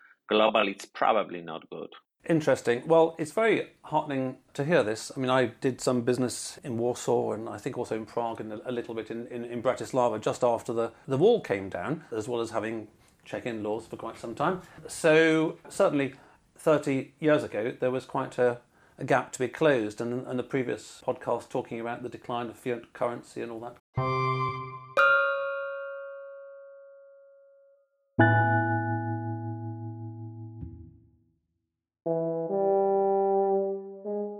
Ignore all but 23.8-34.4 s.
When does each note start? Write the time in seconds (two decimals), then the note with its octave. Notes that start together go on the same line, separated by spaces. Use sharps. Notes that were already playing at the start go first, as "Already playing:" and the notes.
23.97 C3 C6 D6
24.97 C#5 D#6 F6
28.18 A2 B3 E4 G#5 F#6 A6
32.06 E3
32.50 G3
34.05 G#3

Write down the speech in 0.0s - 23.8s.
global it's probably not good Interesting. Well, it's very heartening to hear this. I mean, I did some business in Warsaw and I think also in Prague and a little bit in, in, in Bratislava just after the, the wall came down, as well as having Czech in laws for quite some time. So, certainly 30 years ago, there was quite a, a gap to be closed. And, and the previous podcast talking about the decline of fiat currency and all that